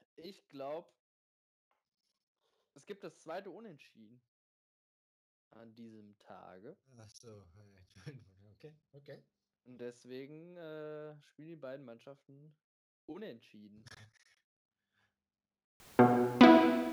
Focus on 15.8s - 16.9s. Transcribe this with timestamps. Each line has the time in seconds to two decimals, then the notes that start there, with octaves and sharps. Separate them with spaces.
15.99 B2
16.41 B3 E4